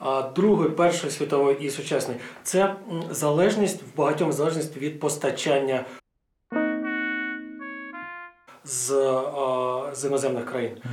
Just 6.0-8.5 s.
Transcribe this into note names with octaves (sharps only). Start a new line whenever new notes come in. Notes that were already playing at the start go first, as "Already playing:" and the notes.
A#3 C4 D#4 F#4
F#4
C#5
F4